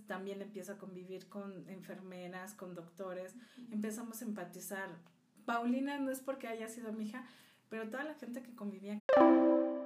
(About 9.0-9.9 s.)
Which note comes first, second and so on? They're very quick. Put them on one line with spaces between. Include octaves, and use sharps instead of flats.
C5 D5 C4 E4